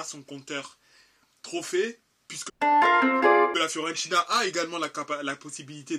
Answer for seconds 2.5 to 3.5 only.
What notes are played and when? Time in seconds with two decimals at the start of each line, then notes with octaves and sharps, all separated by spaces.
2.62 D4
2.82 F4 A#4 F5
3.02 C4
3.22 F4 G#4 D5